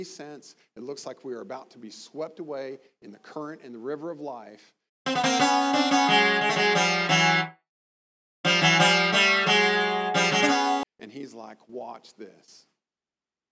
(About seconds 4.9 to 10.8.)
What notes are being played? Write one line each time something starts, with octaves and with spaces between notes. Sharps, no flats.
C4
B3
A#3 C4
B3 C#4
C4 D4
B3 C#4
F#3 G#3
G#3
A3
F#3 G#3
F3 G3
E3 F#3
F3 G3
E3 F#3
F3 G3
G3 A3
F#3 G#3
F3 G3
F#3 G#3
D4
B3 C#4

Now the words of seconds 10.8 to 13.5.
And He's like, watch this.